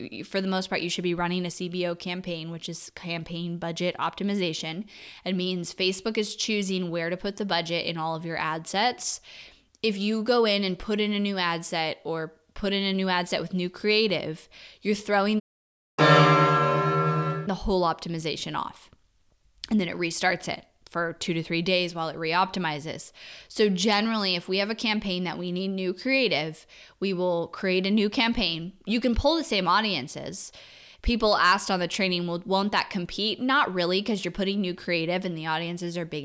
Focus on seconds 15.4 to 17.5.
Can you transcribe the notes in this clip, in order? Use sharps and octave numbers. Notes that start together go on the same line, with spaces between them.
D#2 D3 A#3